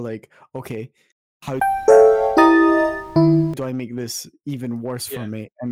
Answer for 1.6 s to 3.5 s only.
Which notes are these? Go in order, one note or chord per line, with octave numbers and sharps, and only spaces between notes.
G5
A4 C#5 E5 F5 G5
E4 G4 D#5 A#5 D#6 A6
D#3 E4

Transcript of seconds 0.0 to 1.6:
like, "Okay, how